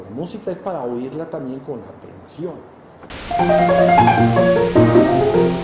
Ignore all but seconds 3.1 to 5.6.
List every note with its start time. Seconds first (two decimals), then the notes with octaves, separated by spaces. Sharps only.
3.30 F5
3.39 F3 G5
3.49 D#5
3.58 F3 F5
3.69 C#5
3.78 F3 D#5
3.88 F5
3.98 A#2 G#5
4.07 G5
4.17 A#2 F5
4.36 F3 C#5
4.56 F3 A#4
4.75 A#2 D#4
4.95 C3 D#4
5.08 F4
5.14 C3
5.21 G#4
5.34 F3 A#4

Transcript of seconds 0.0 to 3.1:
la música es para oírla también con atención.